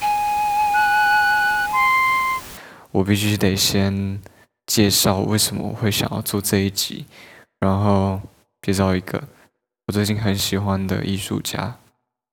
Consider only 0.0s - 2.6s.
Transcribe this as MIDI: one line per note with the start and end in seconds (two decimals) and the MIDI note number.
0.02 1.85 80
0.74 1.66 90
1.73 2.37 84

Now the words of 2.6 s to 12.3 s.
我必须得先。介绍为什么我会想要做这一集，然后介绍一个我最近很喜欢的艺术家，